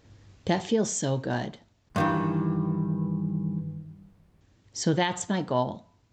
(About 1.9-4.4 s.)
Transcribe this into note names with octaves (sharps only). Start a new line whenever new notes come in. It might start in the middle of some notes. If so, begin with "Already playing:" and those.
G2 D#3 E3